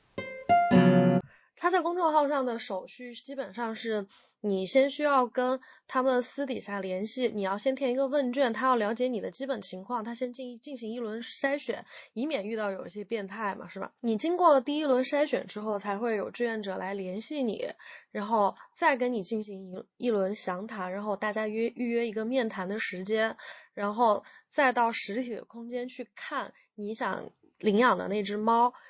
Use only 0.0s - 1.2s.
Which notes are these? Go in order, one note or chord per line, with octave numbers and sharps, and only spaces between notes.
C5
F5
C#3 F3 F#3 B3